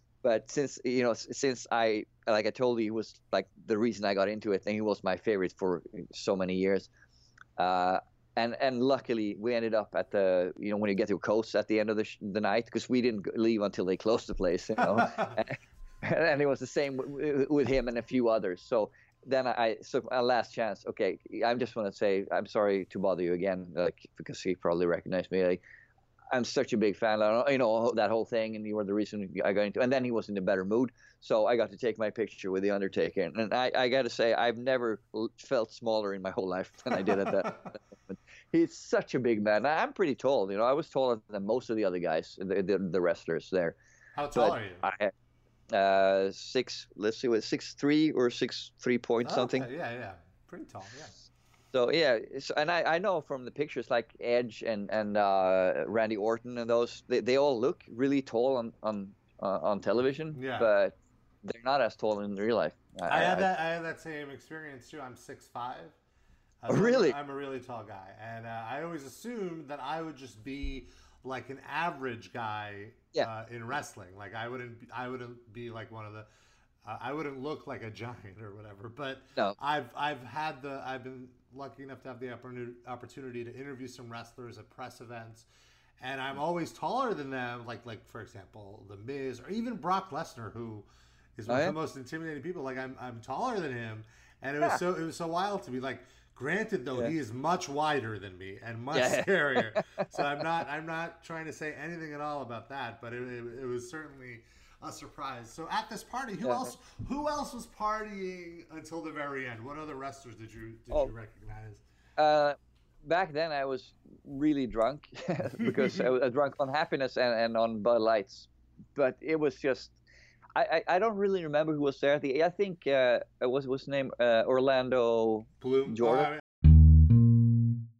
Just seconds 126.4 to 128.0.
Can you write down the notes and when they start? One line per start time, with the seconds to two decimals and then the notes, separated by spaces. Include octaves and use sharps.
126.64 D#2
127.10 A#2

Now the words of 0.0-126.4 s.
but since you know since I like I told you he was like the reason I got into it, and he was my favorite for so many years. Uh, and and luckily we ended up at the you know when you get to coast at the end of the, sh- the night because we didn't leave until they closed the place you know and it was the same w- with him and a few others so then I so a last chance okay I'm just want to say I'm sorry to bother you again like because he probably recognized me like I'm such a big fan. you know that whole thing, and you were the reason I got into. And then he was in a better mood, so I got to take my picture with the Undertaker. And I, I got to say, I've never felt smaller in my whole life than I did at that. He's such a big man. I'm pretty tall. You know, I was taller than most of the other guys, the the, the wrestlers there. How tall but are you? I, uh, six. Let's see, what six three or six three point oh, something. Okay. Yeah, yeah, pretty tall. Yeah. So yeah, so, and I, I know from the pictures like Edge and and uh, Randy Orton and those they, they all look really tall on on uh, on television, yeah. but they're not as tall in real life. I, I had that I had that same experience too. I'm six five. Oh, really? I'm a really tall guy, and uh, I always assumed that I would just be like an average guy yeah. uh, in wrestling. Like I wouldn't I wouldn't be like one of the uh, I wouldn't look like a giant or whatever. But no. I've I've had the I've been lucky enough to have the opportunity to interview some wrestlers at press events, and I'm always taller than them. Like like for example, the Miz or even Brock Lesnar, who is one oh, yeah? of the most intimidating people. Like I'm I'm taller than him, and it was so it was so wild to be Like granted though, yeah. he is much wider than me and much scarier. so I'm not I'm not trying to say anything at all about that, but it, it, it was certainly a surprise. So at this party, who yeah. else? Who else was partying until the very end? What other wrestlers did you did oh, you recognize? Uh, back then, I was really drunk because I was drunk on happiness and, and on Bud Lights. But it was just. I, I, I don't really remember who was there. The, I think uh, was was name uh, Orlando Bloom Jordan.